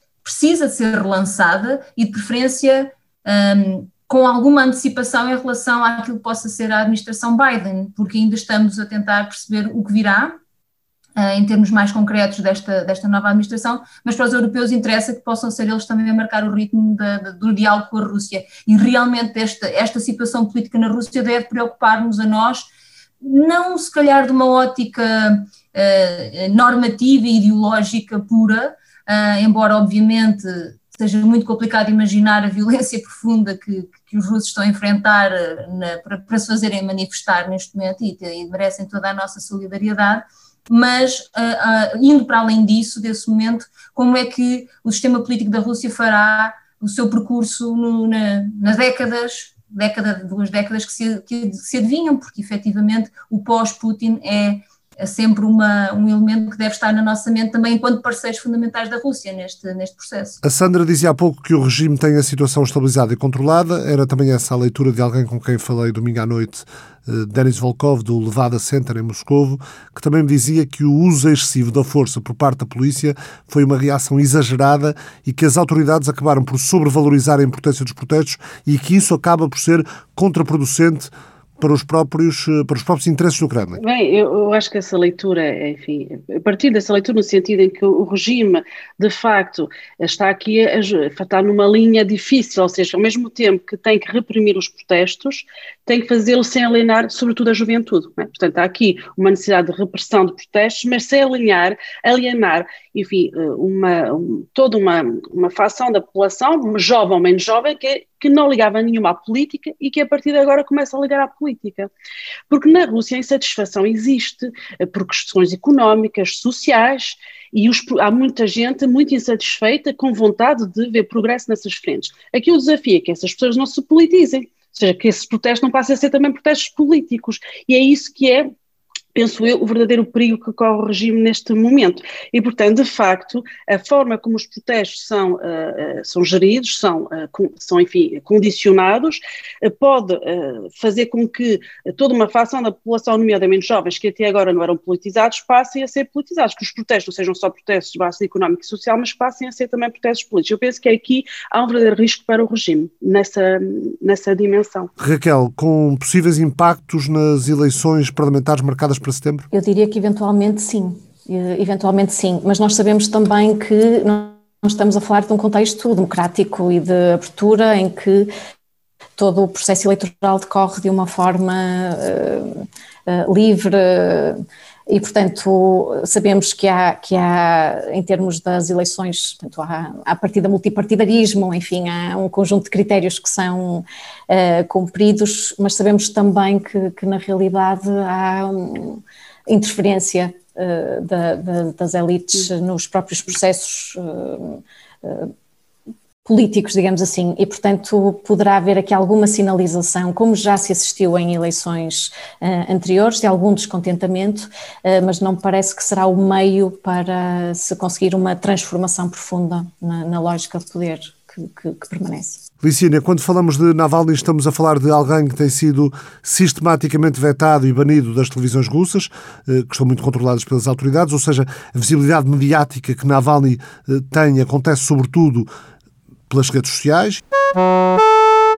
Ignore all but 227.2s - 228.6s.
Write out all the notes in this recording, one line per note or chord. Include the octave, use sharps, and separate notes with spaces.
C#5
F#3
A4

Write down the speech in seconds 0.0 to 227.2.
precisa de ser relançada e de preferência um, com alguma antecipação em relação àquilo que possa ser a administração Biden, porque ainda estamos a tentar perceber o que virá, uh, em termos mais concretos desta, desta nova administração, mas para os europeus interessa que possam ser eles também a marcar o ritmo da, da, do diálogo com a Rússia. E realmente esta, esta situação política na Rússia deve preocupar-nos a nós, não se calhar de uma ótica uh, normativa e ideológica pura, uh, embora obviamente seja muito complicado imaginar a violência profunda que, que os russos estão a enfrentar eh, na, para, para, se fazerem manifestar neste momento e, e, merecem toda a nossa solidariedade, mas uh, uh, indo para além disso, desse momento, como é que o sistema político da Rússia fará o seu percurso no, na, nas décadas, década, duas décadas que se, que se adivinham, porque efetivamente o pós-Putin é é sempre uma, um elemento que deve estar na nossa mente também enquanto parceiros fundamentais da Rússia neste, neste processo. A Sandra dizia há pouco que o regime tem a situação estabilizada e controlada, era também essa a leitura de alguém com quem falei domingo à noite, eh, Denis Volkov, do Levada Center em Moscovo, que também me dizia que o uso excessivo da força por parte da polícia foi uma reação exagerada e que as autoridades acabaram por sobrevalorizar a importância dos protestos e que isso acaba por ser contraproducente para os próprios, eh, para os próprios interesses do Kremlin? Bem, eu, eu, acho que essa leitura, enfim, a partir dessa leitura no sentido em que o regime, de facto, está aqui a, está numa linha difícil, ou seja, ao mesmo tempo que tem que reprimir os protestos, tem que fazê-lo sem alienar, sobretudo, a juventude. É? Portanto, há aqui uma necessidade de repressão de protestos, mas sem alienar, alienar enfim, eh, uma, um, toda uma, uma facção da população, jovem ou menos jovem, que, que não ligava nenhuma à política e que a partir de agora começa a ligar à política. Porque na Rússia a insatisfação existe eh, por questões económicas, sociais, e os, há muita gente muito insatisfeita, com vontade de ver progresso nessas frentes. Aqui o desafio é que essas pessoas não se politizem, ou seja, que esses protestos não passem a ser também protestos políticos, e é isso que é penso eu, o verdadeiro perigo que corre o regime neste momento. E, portanto, de facto, a forma como os protestos são, uh, são geridos, são, uh, são enfim, condicionados, uh, pode fazer com que toda uma facção da população, nomeadamente jovens, que até agora não eram politizados, passem a ser politizados, que os protestos não sejam só protestos de base económica e social, mas passem a ser também protestos políticos. Eu penso que aqui há um verdadeiro risco para o regime, nessa, nessa dimensão. Raquel, com possíveis impactos nas eleições parlamentares marcadas para setembro? Eu diria que eventualmente sim, eventualmente sim, mas nós sabemos também que nós estamos a falar de um contexto democrático e de abertura em que todo o processo eleitoral decorre de uma forma uh, uh, livre e, portanto, sabemos que há, que há em termos das eleições, portanto, há, há partida multipartidarismo, enfim, há um conjunto de critérios que são uh, cumpridos, mas sabemos também que, que na realidade há um, interferência uh, da, da, das elites nos próprios processos uh, políticos, digamos assim, e portanto poderá haver aqui alguma sinalização, como já se assistiu em eleições uh, anteriores, de algum descontentamento, uh, mas não parece que será o meio para se conseguir uma transformação profunda na, na lógica de poder que, que, que permanece. Licínia, quando falamos de Navalny, estamos a falar de alguém que tem sido sistematicamente vetado e banido das televisões russas, eh, que estão muito controladas pelas autoridades, ou seja, a visibilidade mediática que Navalny tem acontece sobretudo pelas redes sociais.